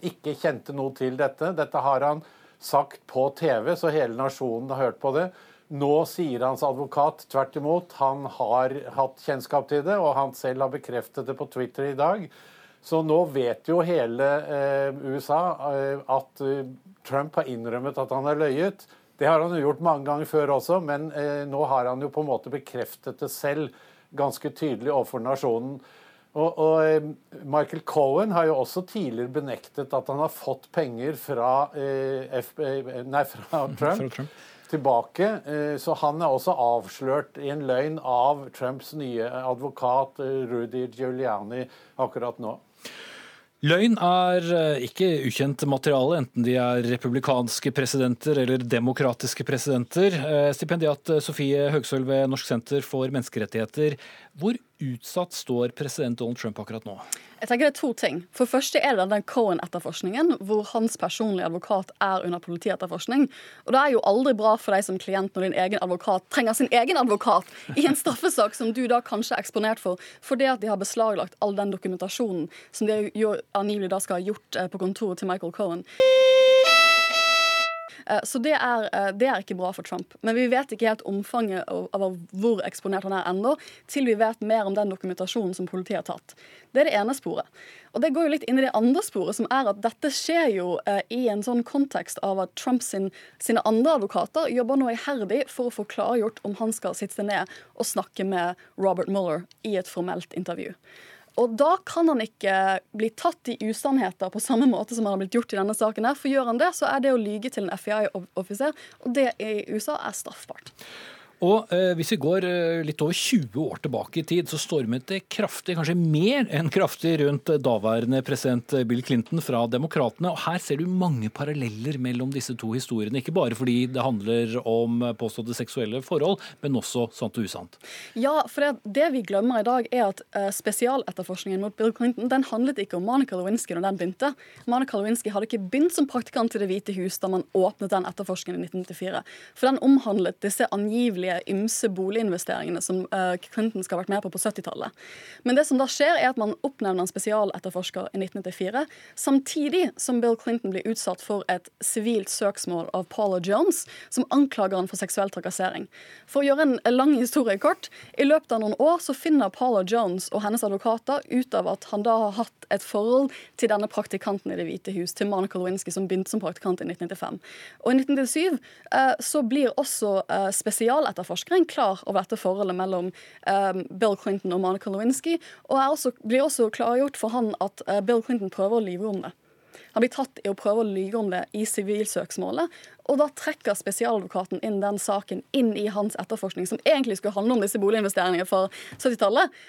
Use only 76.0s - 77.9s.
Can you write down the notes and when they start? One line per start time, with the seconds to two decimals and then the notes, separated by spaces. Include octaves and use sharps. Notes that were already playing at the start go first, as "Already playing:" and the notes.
Already playing: C5
76.65 E5
77.12 E5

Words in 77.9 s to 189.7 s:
Eh, Så det er, eh, det er ikke bra for Trump. Men vi vet ikke helt omfanget av hvor eksponert han er ennå, til vi vet mer om den dokumentasjonen som politiet har tatt. Det er det ene sporet. Og det går jo litt inn i det andre sporet, som er at dette skjer jo eh, i en sånn kontekst av at Trump sin, sine andre advokater jobber nå iherdig for å få klargjort om han skal sitte ned og snakke med Robert Mueller i et formelt intervju. Og da kan han ikke bli tatt i usannheter på samme måte som han har blitt gjort i denne saken. her, For gjør han det, så er det å lyge til en FBI-offiser, og det i USA er straffbart. Og eh, Hvis vi går eh, litt over 20 år tilbake i tid, så stormet det kraftig, kanskje mer enn kraftig, rundt daværende president Bill Clinton fra Demokratene. Og Her ser du mange paralleller mellom disse to historiene. Ikke bare fordi det handler om påståtte seksuelle forhold, men også sant og usant. Ja, for det, det vi glemmer i dag, er at eh, spesialetterforskningen mot Bill Clinton den handlet ikke om Monica Lewinsky når den begynte. Monica Lewinsky hadde ikke begynt som praktikant i Det hvite hus da man åpnet den etterforskningen i 1994. For den omhandlet disse angivelige ymse boliginvesteringene som uh, Clinton skal ha vært med på på 70-tallet. Men det som da skjer, er at man oppnevner en spesialetterforsker i 1994, samtidig som Bill Clinton blir utsatt for et sivilt søksmål av Paula Jones, som anklager han for seksuell trakassering. For å gjøre en lang historie kort, i løpet av noen år så finner Paula Jones og hennes advokater ut av at han da har hatt et forhold til denne praktikanten i Det hvite hus, til Monica Lewinsky, som begynte som praktikant i 1995. Og i 1997 uh, så blir også uh, spesialetterforskeren etterforskeren klar over dette forholdet mellom um, Bill Clinton og Monica Lewinsky, og også, blir også klargjort for han at uh, Bill Clinton prøver å lyve om det. Han blir tatt i å prøve å lyve om det i sivilsøksmålet. Og da trekker spesialadvokaten inn den saken inn i hans etterforskning, som egentlig skulle handle om disse boliginvesteringene for 70-tallet.